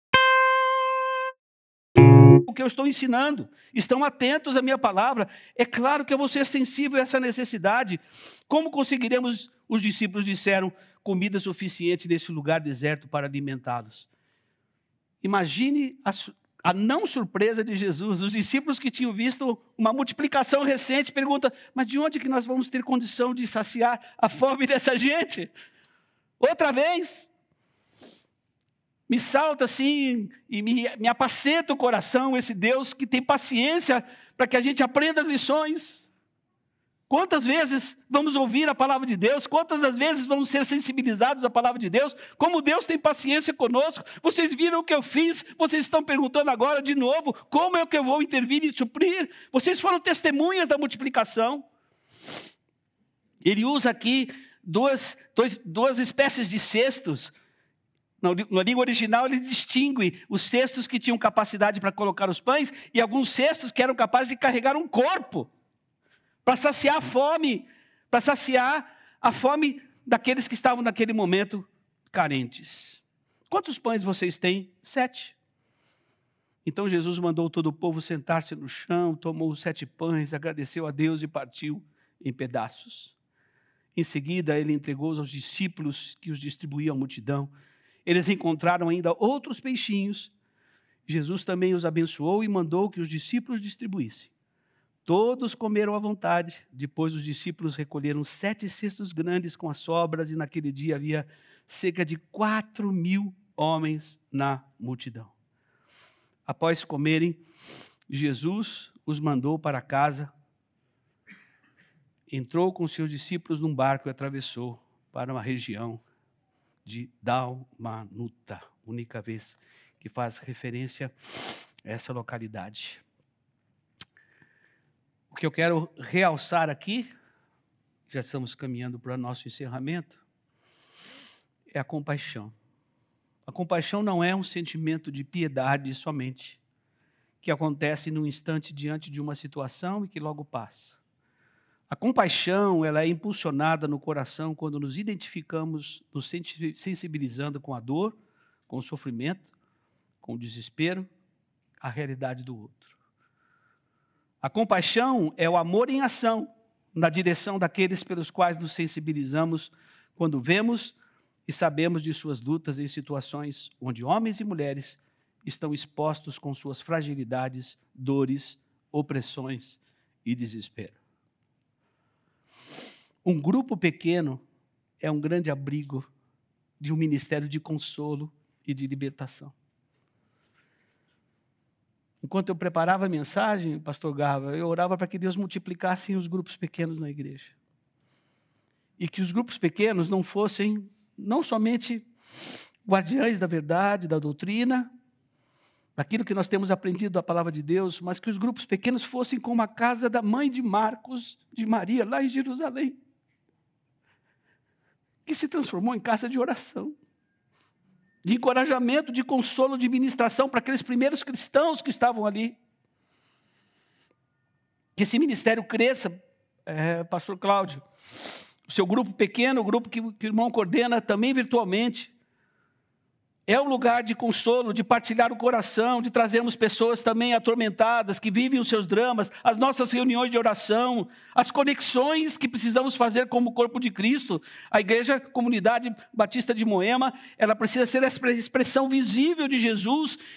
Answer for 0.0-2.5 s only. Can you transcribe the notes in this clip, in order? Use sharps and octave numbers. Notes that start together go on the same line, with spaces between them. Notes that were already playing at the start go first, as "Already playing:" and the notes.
C5
A#2 C#3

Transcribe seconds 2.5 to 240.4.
o que eu estou ensinando, estão atentos à minha palavra. É claro que eu vou ser sensível a essa necessidade. Como conseguiremos, os discípulos disseram, comida suficiente nesse lugar deserto para alimentá-los? Imagine a, a, não surpresa de Jesus. Os discípulos que tinham visto uma multiplicação recente perguntam: mas de onde que nós vamos ter condição de saciar a fome dessa gente? Outra vez? me salta assim e me, me apacenta o coração esse Deus que tem paciência para que a gente aprenda as lições. Quantas vezes vamos ouvir a palavra de Deus? Quantas das vezes vamos ser sensibilizados à palavra de Deus? Como Deus tem paciência conosco? Vocês viram o que eu fiz? Vocês estão perguntando agora de novo: como é que eu vou intervir e suprir? Vocês foram testemunhas da multiplicação. Ele usa aqui duas, dois, duas espécies de cestos na língua original, ele distingue os cestos que tinham capacidade para colocar os pães e alguns cestos que eram capazes de carregar um corpo para saciar a fome, para saciar a fome daqueles que estavam naquele momento carentes. Quantos pães vocês têm? Sete. Então Jesus mandou todo o povo sentar-se no chão, tomou os sete pães, agradeceu a Deus e partiu em pedaços. Em seguida, ele entregou-os aos discípulos que os distribuíam à multidão. Eles encontraram ainda outros peixinhos. Jesus também os abençoou e mandou que os discípulos distribuíssem. Todos comeram à vontade. Depois os discípulos recolheram sete cestos grandes com as sobras, e naquele dia havia cerca de quatro mil homens na multidão. Após comerem, Jesus os mandou para casa, entrou com seus discípulos num barco e atravessou para uma região de Dalmanuta, única vez que faz referência a essa localidade. O que eu quero realçar aqui, já estamos caminhando para o nosso encerramento, é a compaixão. A compaixão não é um sentimento de piedade somente, que acontece num instante diante de uma situação e que logo passa. A compaixão, ela é impulsionada no coração quando nos identificamos, nos sensibilizando com a dor, com o sofrimento, com o desespero, a realidade do outro. A compaixão é o amor em ação na direção daqueles pelos quais nos sensibilizamos quando vemos e sabemos de suas lutas em situações onde homens e mulheres estão expostos com suas fragilidades, dores, opressões e desespero. Um grupo pequeno é um grande abrigo de um ministério de consolo e de libertação. Enquanto eu preparava a mensagem, pastor Garva, eu orava para que Deus multiplicasse os grupos pequenos na igreja. e que os grupos pequenos não fossem não somente guardiães da verdade, da doutrina, daquilo que nós temos aprendido da palavra de Deus, mas que os grupos pequenos fossem como a casa da mãe de Marcos, de Maria, lá em Jerusalém, que se transformou em casa de oração, de encorajamento, de consolo, de ministração para aqueles primeiros cristãos que estavam ali. Que esse ministério cresça, é, Pastor Cláudio, o seu grupo pequeno, o grupo que, que o irmão coordena também virtualmente, é um lugar de consolo, de partilhar o coração, de trazermos pessoas também atormentadas, que vivem os seus dramas, as nossas reuniões de oração, as conexões que precisamos fazer como corpo de Cristo. A Igreja Comunidade Batista de Moema, ela precisa ser essa expressão visível de Jesus,